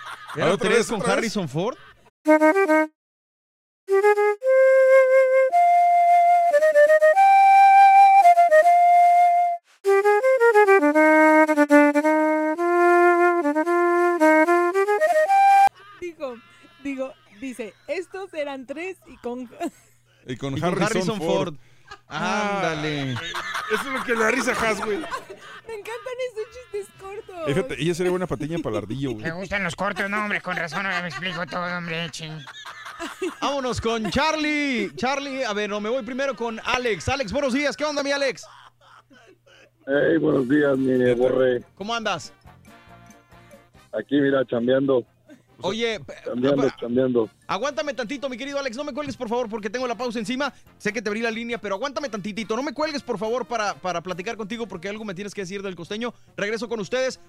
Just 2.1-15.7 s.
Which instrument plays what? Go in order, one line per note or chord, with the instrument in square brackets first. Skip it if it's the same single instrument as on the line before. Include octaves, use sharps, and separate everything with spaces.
[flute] D#4
D#4
G4
D#4
G4
G#4
G#4
C5
F5
D5
D#5
D5
D#5
D#5
G5
F5
F5
D#5
F5
G4
G#4
C5
A#4
G#4
G4
D4
D#4
D#4
D4
D4
D4
D#4
F4
D4
D#4
F4
D#4
F4
G4
G#4
D#5
F5
D#5
G5